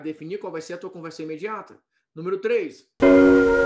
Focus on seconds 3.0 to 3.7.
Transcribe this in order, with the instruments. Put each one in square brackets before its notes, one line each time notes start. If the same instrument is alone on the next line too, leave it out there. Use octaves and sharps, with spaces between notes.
[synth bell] C#4 F#4 C#5 [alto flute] A#4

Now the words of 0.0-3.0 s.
definir qual vai ser a tua conversão imediata. Número três,